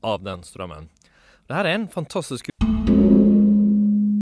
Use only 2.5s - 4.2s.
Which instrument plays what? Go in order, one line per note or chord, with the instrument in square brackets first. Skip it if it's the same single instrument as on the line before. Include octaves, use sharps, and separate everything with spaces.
[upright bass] A3
[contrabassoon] F2 [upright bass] G#3
[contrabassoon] F#2
F2